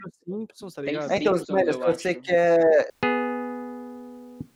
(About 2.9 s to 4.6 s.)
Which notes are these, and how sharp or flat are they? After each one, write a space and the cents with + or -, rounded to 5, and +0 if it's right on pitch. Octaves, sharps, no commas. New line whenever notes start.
B3 +0 G#4 +0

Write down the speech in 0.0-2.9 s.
dos Simpsons, tá Tem ligado? É, então, Simpsons, mano, se você acho. quer,